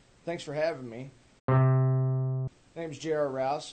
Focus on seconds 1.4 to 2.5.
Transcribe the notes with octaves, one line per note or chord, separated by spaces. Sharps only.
C3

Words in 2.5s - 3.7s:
My name is J.R. Rouse.